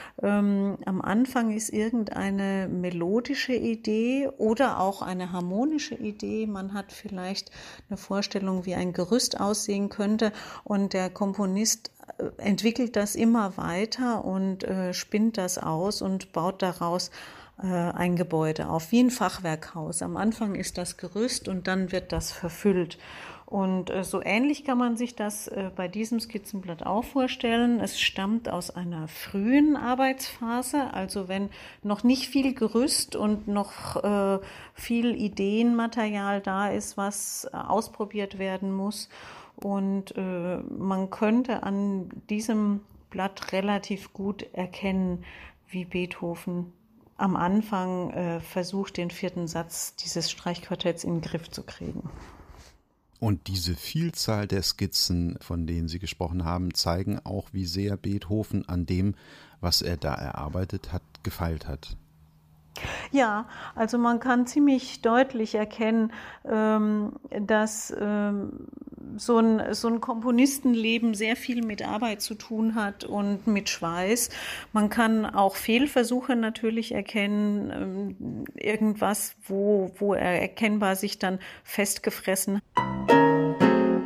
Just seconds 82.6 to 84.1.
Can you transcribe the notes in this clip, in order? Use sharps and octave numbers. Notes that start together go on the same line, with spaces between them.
C2 B5
D#3 C#4 A#4 E5
F#3 A3 C4 F#4 G#4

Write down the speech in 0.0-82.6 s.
Ähm, am Anfang ist irgendeine melodische Idee oder auch eine harmonische Idee. Man hat vielleicht eine Vorstellung, wie ein Gerüst aussehen könnte. Und der Komponist äh, entwickelt das immer weiter und äh, spinnt das aus und baut daraus äh, ein Gebäude auf, wie ein Fachwerkhaus. Am Anfang ist das Gerüst und dann wird das verfüllt. Und äh, so ähnlich kann man sich das äh, bei diesem Skizzenblatt auch vorstellen. Es stammt aus einer frühen Arbeitsphase, also wenn noch nicht viel Gerüst und noch äh, viel Ideenmaterial da ist, was ausprobiert werden muss. Und äh, man könnte an diesem Blatt relativ gut erkennen, wie Beethoven am Anfang äh, versucht, den vierten Satz dieses Streichquartetts in den Griff zu kriegen. Und diese Vielzahl der Skizzen, von denen Sie gesprochen haben, zeigen auch, wie sehr Beethoven an dem, was er da erarbeitet hat, gefeilt hat. Ja, also man kann ziemlich deutlich erkennen, ähm, dass ähm, so ein, so ein Komponistenleben sehr viel mit Arbeit zu tun hat und mit Schweiß. Man kann auch Fehlversuche natürlich erkennen, ähm, irgendwas, wo, wo er erkennbar sich dann festgefressen